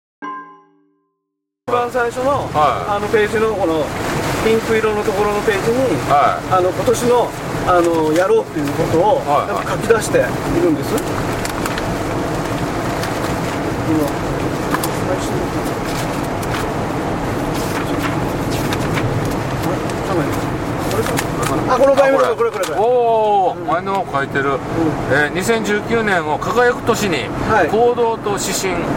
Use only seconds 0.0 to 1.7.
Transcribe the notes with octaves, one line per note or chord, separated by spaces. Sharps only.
D4 G4 C6